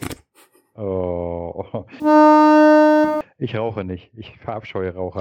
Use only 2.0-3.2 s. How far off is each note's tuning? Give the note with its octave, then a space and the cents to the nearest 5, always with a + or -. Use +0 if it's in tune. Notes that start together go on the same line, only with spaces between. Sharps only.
D#4 -35